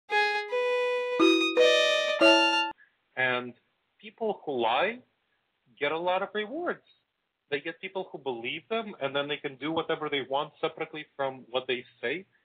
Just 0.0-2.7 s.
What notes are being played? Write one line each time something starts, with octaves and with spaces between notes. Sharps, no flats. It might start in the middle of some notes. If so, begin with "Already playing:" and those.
G#4 G#5
B4
E4 F#4 D#6
B4 D5 D#5
E4 C#5 E5 A5 F6